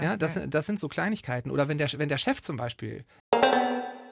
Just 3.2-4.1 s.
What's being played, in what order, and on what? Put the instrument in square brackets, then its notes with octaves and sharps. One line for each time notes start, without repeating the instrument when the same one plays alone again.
[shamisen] A#3
C4
B3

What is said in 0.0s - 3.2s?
ja, das, das sind so Kleinigkeiten. Oder wenn der, wenn der Chef zum Beispiel,